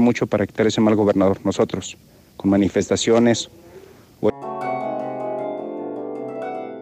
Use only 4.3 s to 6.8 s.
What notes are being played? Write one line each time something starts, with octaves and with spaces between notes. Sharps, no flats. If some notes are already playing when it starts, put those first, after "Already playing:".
Already playing: C#3
F#3 A3
C3 F#5
D#3 G#3
C3
F3 G#3
D3 F5
F3 A3
B2
G3
C3 F5
E5
E3 G3
F#5
A2 F5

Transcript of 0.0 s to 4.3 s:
mucho para quitar ese mal gobernador, nosotros, con manifestaciones o